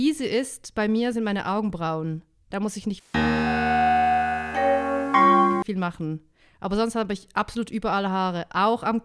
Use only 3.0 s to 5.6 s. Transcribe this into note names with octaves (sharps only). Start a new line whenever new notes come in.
D#2 A#4 G#5
F#5
C#4 A#4 C#5 G5
G3 F4 G5 C6 C#6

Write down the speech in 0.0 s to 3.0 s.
easy ist, bei mir sind meine Augenbrauen. Da muss ich nicht